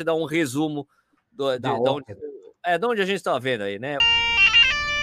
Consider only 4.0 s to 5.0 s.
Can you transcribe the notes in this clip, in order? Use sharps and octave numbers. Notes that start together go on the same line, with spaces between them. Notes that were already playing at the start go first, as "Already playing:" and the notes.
Already playing: A#4
G4
A4
A#4
C5
D5